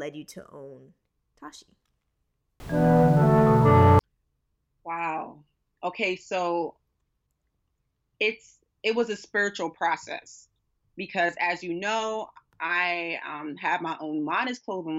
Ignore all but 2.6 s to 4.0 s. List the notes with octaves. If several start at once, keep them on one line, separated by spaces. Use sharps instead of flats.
B2 E3 B3 D4 B4
E3
D3
A3 F#4 A4
B2
F#2 F#3 D4 A4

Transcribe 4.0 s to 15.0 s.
Wow. Okay, so it's it was a spiritual process because as you know, I um, have my own modest clothing